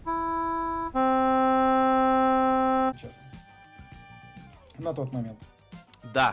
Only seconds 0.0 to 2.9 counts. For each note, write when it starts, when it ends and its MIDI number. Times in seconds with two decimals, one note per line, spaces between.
0.06 0.87 64
0.95 2.89 60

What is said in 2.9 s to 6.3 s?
честно, на тот момент. Да,